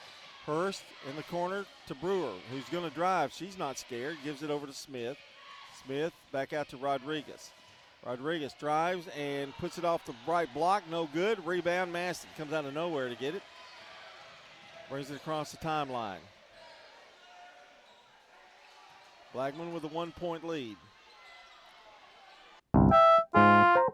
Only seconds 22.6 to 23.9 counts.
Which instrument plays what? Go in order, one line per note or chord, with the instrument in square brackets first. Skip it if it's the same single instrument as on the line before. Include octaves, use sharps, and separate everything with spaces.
[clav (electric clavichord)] G1 C2
[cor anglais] E5 [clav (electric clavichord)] G5
[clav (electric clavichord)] G#2 G#4 [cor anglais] F4
[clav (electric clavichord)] C5 A#5